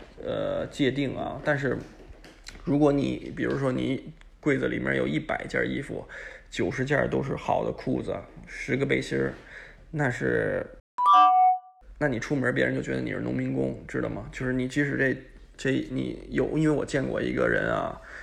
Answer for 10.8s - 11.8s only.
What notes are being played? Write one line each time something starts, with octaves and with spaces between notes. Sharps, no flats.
B5
D6
F#5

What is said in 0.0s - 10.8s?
呃界定啊。但是如果你比如说你柜子里面有一百件衣服，九十件都是好的裤子，十个背心儿，那是